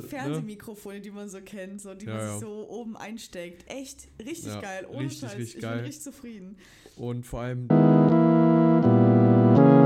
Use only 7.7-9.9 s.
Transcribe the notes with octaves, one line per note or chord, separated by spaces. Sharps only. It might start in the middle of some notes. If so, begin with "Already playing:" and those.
Already playing: D#3 G#3 B3 E4
E3 A#3 E4
A#2 G3 B3 E4
C#3 E3 A#3 C#4 G#4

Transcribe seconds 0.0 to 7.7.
ne? Fernsehmikrofone, ne? die man so kennt, so, die ja, man sich so oben einsteckt. Echt, richtig ja, geil, ohne richtig, Scheiß. Richtig ich geil. bin richtig zufrieden. Und vor allem,